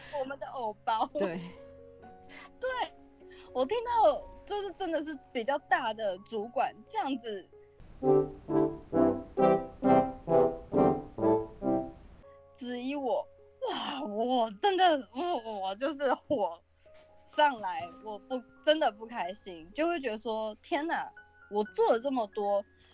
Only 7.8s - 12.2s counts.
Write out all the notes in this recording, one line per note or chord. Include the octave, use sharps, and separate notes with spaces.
D3 C4 G4
D3 A3 E4 G4
G2 E3 C4
E3 G3 C4 G4
E2 C3 G3 C4
E2 C3 E3
E2 D3 G3 C4 G4
A2 G3 E4 A4
C3 G3 C4 E4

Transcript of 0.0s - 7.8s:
我们的偶包。对，对我听到。就是真的是比较大的主管这样子